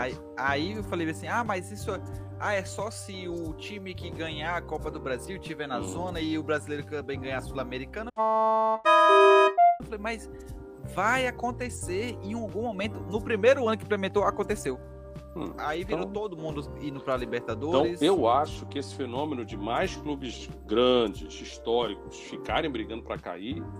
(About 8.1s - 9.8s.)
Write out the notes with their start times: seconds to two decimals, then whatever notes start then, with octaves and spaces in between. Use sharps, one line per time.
8.17 A3
8.85 E4 D#5 D#6
9.09 G4
9.57 F5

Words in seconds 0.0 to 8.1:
Aí, aí, eu falei assim, ah, mas isso ah, é só se o time que ganhar a Copa do Brasil tiver na hum. zona e o brasileiro também ganhar a Sul-Americana.